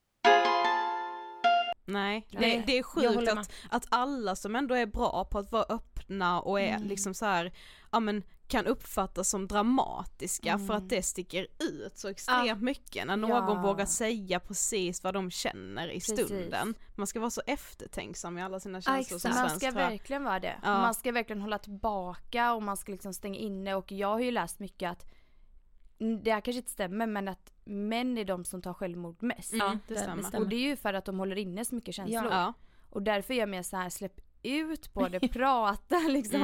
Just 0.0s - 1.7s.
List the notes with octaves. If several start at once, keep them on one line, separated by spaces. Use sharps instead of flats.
F4 G#4 C5 B5
C6
A5
F5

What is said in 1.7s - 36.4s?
Nej, det, det är sjukt att, att alla som ändå är bra på att vara öppna och är liksom så här, ja men kan uppfattas som dramatiska för att det sticker ut så extremt mycket när någon Ja. vågar säga precis vad de känner i Precis. stunden. Man ska vara så eftertänksam i alla sina känslor som man svensk ska tror jag. verkligen vara det. Ja. Man ska verkligen hålla tillbaka och man ska liksom stänga inne och jag har ju läst mycket att mm, det här kanske inte stämmer men att män är de som tar självmord mest. Ja, det stämmer. Och det är ju för att de håller inne så mycket känslor. Ja. Och därför är jag mer så här släpp ut på det, prata liksom.